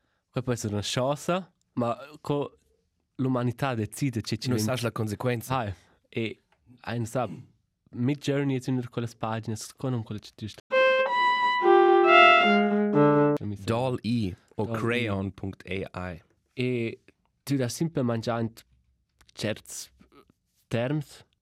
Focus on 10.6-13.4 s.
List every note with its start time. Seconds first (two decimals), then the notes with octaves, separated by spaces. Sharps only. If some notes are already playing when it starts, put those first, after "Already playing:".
10.72 C5
11.09 B5
11.61 F4 G4
12.06 E5 F5
12.47 G#3
12.94 D3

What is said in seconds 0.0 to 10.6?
Poi può essere una chance, ma l'umanità decide che ci non sai la conseguenza. Ah, e ein sa Mid Journey è una di quelle pagine con un quelle ci